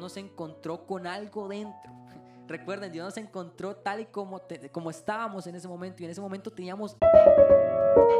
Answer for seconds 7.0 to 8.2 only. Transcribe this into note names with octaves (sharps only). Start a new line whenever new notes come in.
E5
D#5
D5
C#5
C#5
A#4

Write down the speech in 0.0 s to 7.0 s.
nos encontró con algo dentro Recuerden, Dios nos encontró tal y como, como estábamos en ese momento y en ese momento teníamos